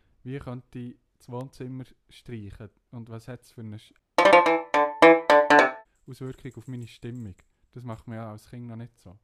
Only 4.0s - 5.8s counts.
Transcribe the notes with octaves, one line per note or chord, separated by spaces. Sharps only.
F3
G3
F3
E3
D3
E3
D3
D3
C3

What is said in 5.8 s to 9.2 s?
Auswirkung auf meine Stimmung. Das macht man ja als Kind noch nicht so.